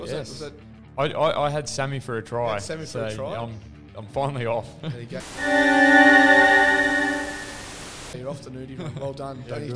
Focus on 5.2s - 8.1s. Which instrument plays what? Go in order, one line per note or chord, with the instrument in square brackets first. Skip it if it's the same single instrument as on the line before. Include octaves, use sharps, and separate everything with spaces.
[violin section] C#4 D4 G4 F#6 A6 A#6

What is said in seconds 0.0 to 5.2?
Was Yes. it? Was it? I, I, I had Sammy for a try. Sammy for a so try? I'm, I'm finally off. There you go.